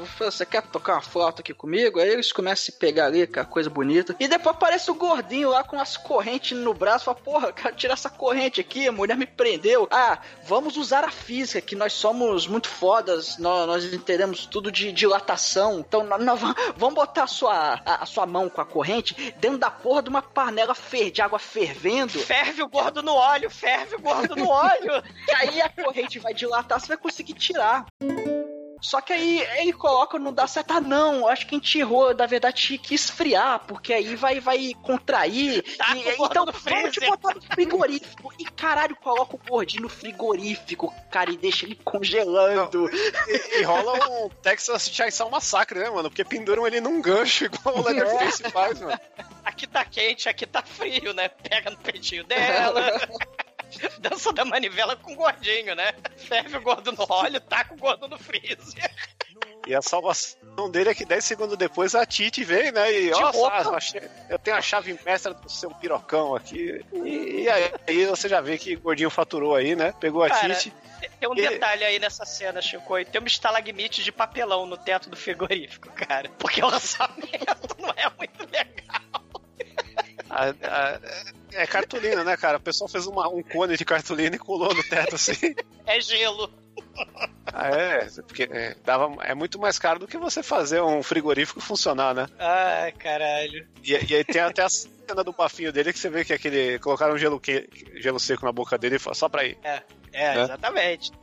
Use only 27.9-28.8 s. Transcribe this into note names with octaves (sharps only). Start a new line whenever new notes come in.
C#4
E4
A4
D4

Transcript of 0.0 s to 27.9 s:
Você quer tocar uma flauta aqui comigo? Aí eles começam a se pegar ali, com a coisa bonita. E depois aparece o gordinho lá com as correntes no braço. Fala, porra, eu quero tirar essa corrente aqui, a mulher me prendeu. Ah, vamos usar a física, que nós somos muito fodas, nós, nós entendemos tudo de dilatação. Então, nós, vamos botar a sua, a, a sua mão com a corrente dentro da porra de uma panela fer, de água fervendo. Ferve o gordo no óleo, ferve o gordo no óleo. E aí a corrente vai dilatar, você vai conseguir tirar.